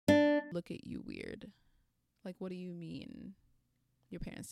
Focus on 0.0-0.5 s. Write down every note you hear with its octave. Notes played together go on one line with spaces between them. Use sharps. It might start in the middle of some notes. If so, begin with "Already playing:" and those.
D4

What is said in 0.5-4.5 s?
look at you weird. Like, what do you mean your parents